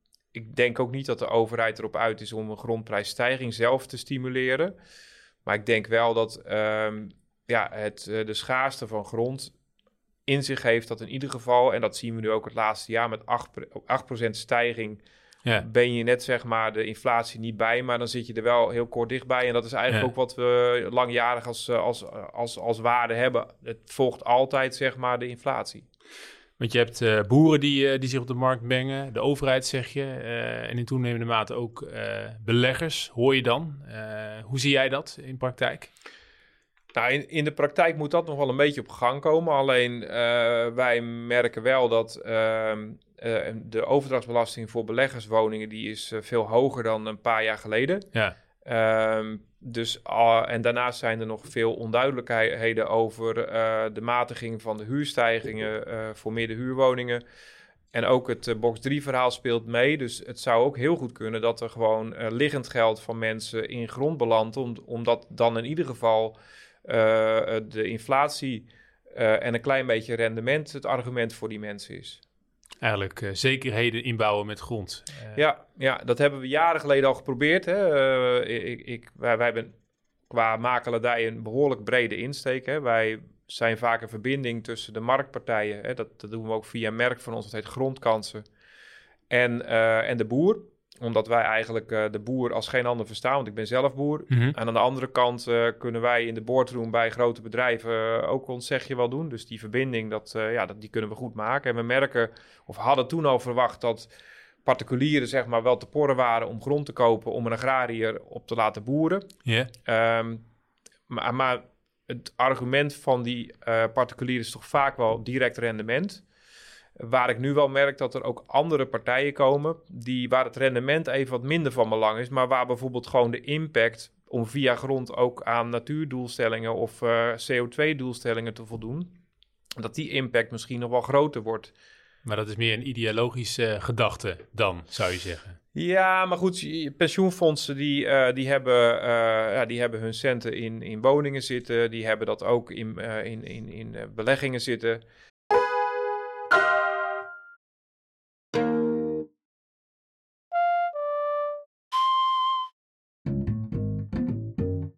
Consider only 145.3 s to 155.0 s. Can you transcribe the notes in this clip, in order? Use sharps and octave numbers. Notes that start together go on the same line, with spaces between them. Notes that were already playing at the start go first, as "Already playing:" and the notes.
G#4 B4
G4 D#5 F5 C6 F6 F#6
D#2 A#3
F5
D5
C6
C#2 G2
A2
G#1 D#3
F3 B3
A1
F#2 D#3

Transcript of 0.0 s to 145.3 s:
ik denk ook niet dat de overheid erop uit is om een grondprijsstijging zelf te stimuleren. Maar ik denk wel dat ehm, ja, het, eh, de schaarste van grond in zich heeft dat in ieder geval, en dat zien we nu ook het laatste jaar met 8%, 8 stijging, ja. ben je net zeg maar de inflatie niet bij, maar dan zit je er wel heel kort dichtbij. En dat is eigenlijk ook wat we langjarig als, eh, als, als, als waarde hebben. Het volgt altijd zeg maar de inflatie. Want je hebt uh, boeren die, uh, die zich op de markt mengen, de overheid zeg je, uh, en in toenemende mate ook beleggers, hoor je dan. hoe zie jij dat in praktijk? Nou, in, in de praktijk moet dat nog wel een beetje op gang komen. Alleen wij merken wel dat ehm, de overdrachtsbelasting voor beleggerswoningen die is veel hoger dan een paar jaar geleden. Ja. Um, dus, uh, en daarnaast zijn er nog veel onduidelijkheden over uh, de matiging van de huurstijgingen uh, voor middenhuurwoningen. En ook het box 3 verhaal speelt mee. Dus het zou ook heel goed kunnen dat er gewoon liggend geld van mensen in grond belandt. Om, omdat dan in ieder geval de inflatie en een klein beetje rendement het argument voor die mensen is eigenlijk uh, zekerheden inbouwen met grond. Uh, ja, ja, dat hebben we jaren geleden al geprobeerd. Hè. Uh, ik, ik, wij, wij hebben qua makelaardij een behoorlijk brede insteek. Hè. Wij zijn vaak een verbinding tussen de marktpartijen. Hè. Dat, dat doen we ook via een merk van ons, dat heet Grondkansen. En, en de boer omdat wij eigenlijk uh, de boer als geen ander verstaan, want ik ben zelf boer. Mm -hmm. En aan de andere kant uh, kunnen wij in de boardroom bij grote bedrijven uh, ook ons zegje wel doen. Dus die verbinding, dat, ja, dat, die kunnen we goed maken. En we merken, of hadden toen al verwacht dat particulieren zeg maar wel te porren waren om grond te kopen om een agrariër op te laten boeren. Yeah. Um, maar, maar, het argument van die particulieren is toch vaak wel direct rendement. Waar ik nu wel merk dat er ook andere partijen komen die, waar het rendement even wat minder van belang is, maar waar bijvoorbeeld gewoon de impact om via grond ook aan natuurdoelstellingen of uh, eh, CO2-doelstellingen te voldoen, dat die impact misschien nog wel groter wordt. Maar dat is meer een ideologische gedachte dan, zou je zeggen. Ja, maar goed, pensioenfondsen die, uh, die, hebben, uh, ja, die hebben hun centen in, in woningen zitten. Die hebben dat ook in, uh, in, in, in beleggingen zitten.